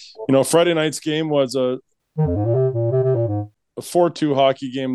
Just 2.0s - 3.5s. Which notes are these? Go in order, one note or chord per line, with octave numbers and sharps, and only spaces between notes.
D#3
F2
G#2
A#2
C3
A#2
C3
C3
A#2
G#2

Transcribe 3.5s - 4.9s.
a four-two hockey game.